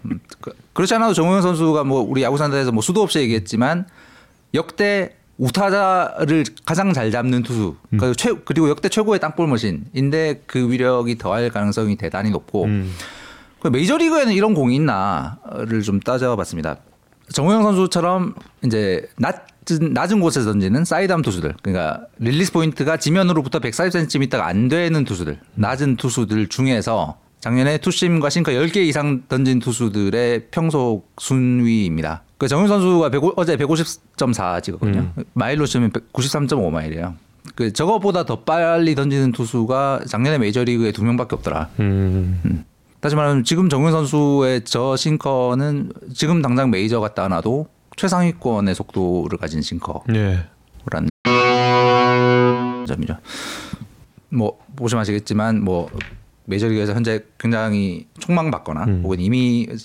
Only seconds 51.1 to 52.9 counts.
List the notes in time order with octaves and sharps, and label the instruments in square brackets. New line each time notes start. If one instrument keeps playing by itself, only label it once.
[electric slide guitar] B3 F#4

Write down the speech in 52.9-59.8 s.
점이죠. 뭐 보시면 아시겠지만 뭐 메이저리그에서 현재 굉장히 촉망받거나 혹은 이미